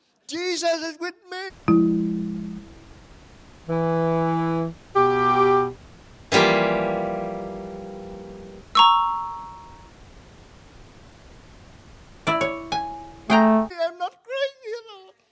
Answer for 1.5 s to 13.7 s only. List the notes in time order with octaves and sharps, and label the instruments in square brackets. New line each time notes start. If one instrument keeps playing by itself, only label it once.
[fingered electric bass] F3 G#3 [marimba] E4
[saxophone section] E3
B2 G4
[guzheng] E3 F3 G3 A#3 F4
[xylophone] A#5 C#6 E6
[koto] E4 D5
C#5
G#5
[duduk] A3 [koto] G#4 G5 A#5